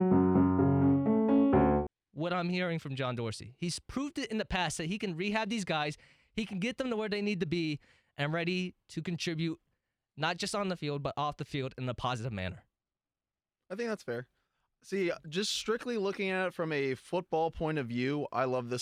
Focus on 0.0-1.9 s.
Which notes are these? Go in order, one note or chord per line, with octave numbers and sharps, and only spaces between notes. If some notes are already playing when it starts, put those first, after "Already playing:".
Already playing: F#3
F#2
F#2
C#3
C#4
A3
C#4
D2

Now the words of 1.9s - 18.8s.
what I'm hearing from John Dorsey. He's proved it in the past that he can rehab these guys, he can get them to where they need to be and ready to contribute not just on the field but off the field in a positive manner. I think that's fair. See, just strictly looking at it from a football point of view, I love this